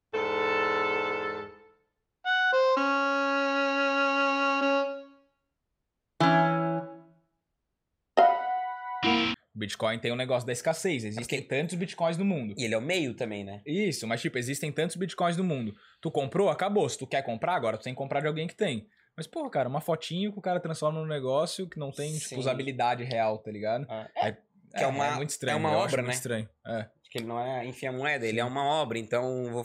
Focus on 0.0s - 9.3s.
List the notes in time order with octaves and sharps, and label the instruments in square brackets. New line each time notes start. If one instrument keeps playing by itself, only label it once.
[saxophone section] E2 G#2 A4
[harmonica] F#5
C5
C#4
C#4
[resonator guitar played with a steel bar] E3 C#4
[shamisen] D#5 F5 [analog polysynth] F#5 B5
[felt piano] A#3 E4 [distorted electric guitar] C4 A#4